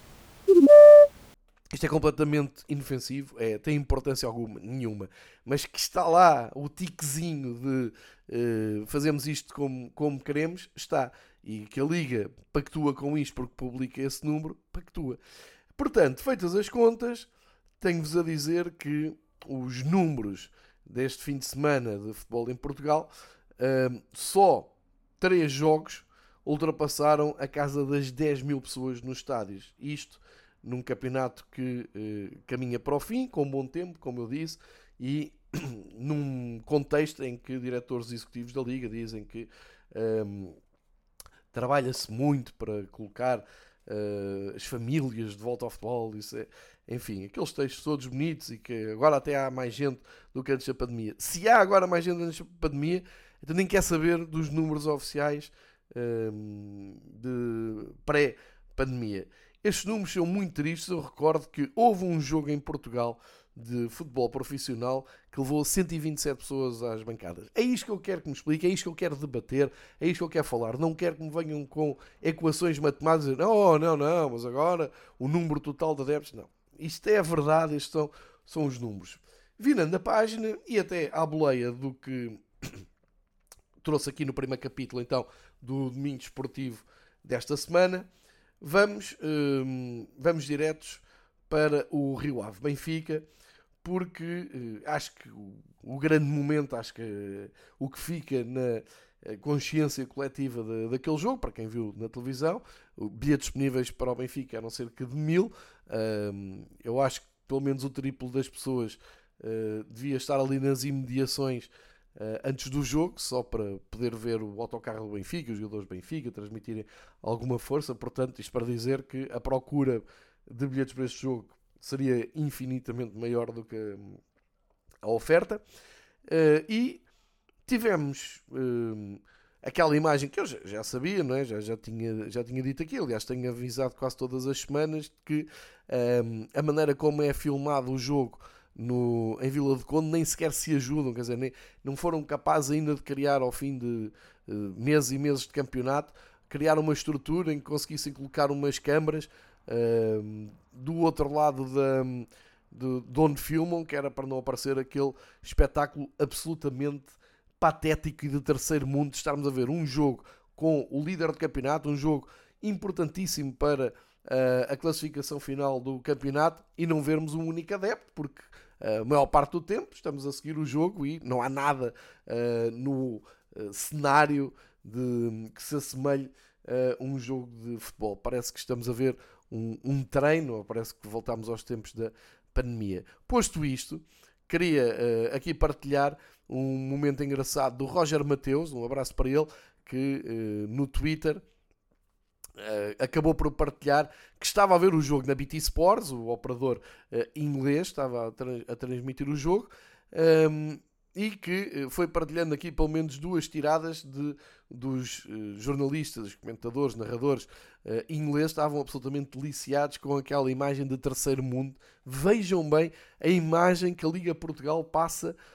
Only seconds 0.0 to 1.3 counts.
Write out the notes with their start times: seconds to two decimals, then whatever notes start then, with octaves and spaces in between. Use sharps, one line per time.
0.48 G4
0.55 F4
0.61 C#4
0.68 D5